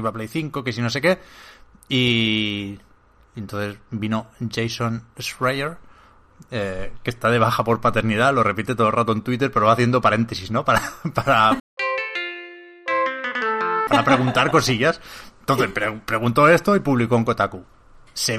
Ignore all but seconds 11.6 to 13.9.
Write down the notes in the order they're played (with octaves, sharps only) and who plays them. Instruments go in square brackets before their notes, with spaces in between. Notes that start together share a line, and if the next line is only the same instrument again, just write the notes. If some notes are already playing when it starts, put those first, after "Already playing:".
[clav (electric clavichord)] G4 [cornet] C5
[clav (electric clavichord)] A4
F4
[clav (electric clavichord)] E4 [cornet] C5
[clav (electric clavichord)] C4
B3
B3
[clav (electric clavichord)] A3 [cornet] A4
[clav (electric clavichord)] F3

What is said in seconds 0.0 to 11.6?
iba a Play 5, que si no sé qué. Y entonces vino Jason Schreier, eh, que está de baja por paternidad, lo repite todo el rato en Twitter, pero va haciendo paréntesis, ¿no? Para, para,